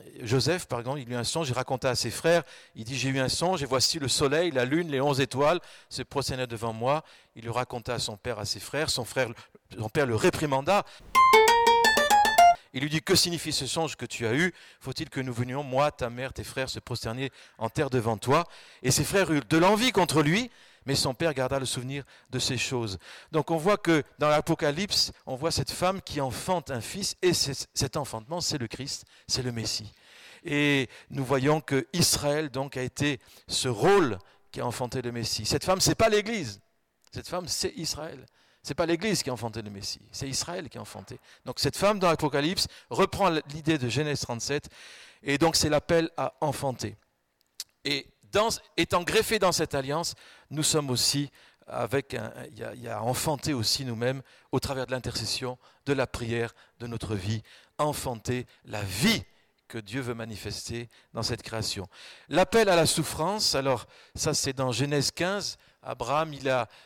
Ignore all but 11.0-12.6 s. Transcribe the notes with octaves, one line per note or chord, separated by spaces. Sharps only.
C6
A4
A#4
A#4
A5
D5
G#5
A5
F5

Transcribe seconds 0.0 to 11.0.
Joseph, par exemple, il eut un songe, il raconta à ses frères, il dit, j'ai eu un songe, et voici le soleil, la lune, les onze étoiles se prosternaient devant moi. Il lui raconta à son père, à ses frères, son frère, son père le réprimanda,